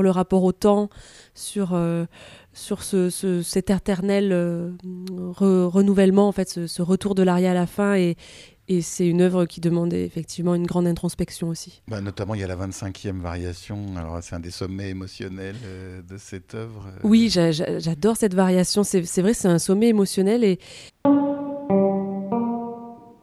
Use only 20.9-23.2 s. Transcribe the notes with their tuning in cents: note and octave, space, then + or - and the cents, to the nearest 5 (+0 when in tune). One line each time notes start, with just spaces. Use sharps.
C#4 +40
G3 -10
A#3 +15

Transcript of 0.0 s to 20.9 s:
le rapport au temps, sur, euh, sur ce, ce- cet éternel euh, re- renouvellement, en fait, ce, ce retour de l'aria à la fin, et, et c'est une œuvre qui demande effectivement une grande introspection aussi. Bah, notamment, il y a la 25e variation. Alors, c'est un des sommets émotionnels de cette œuvre. Oui, j'a- j'a- j'adore cette variation. C'est c'est vrai, c'est un sommet émotionnel et,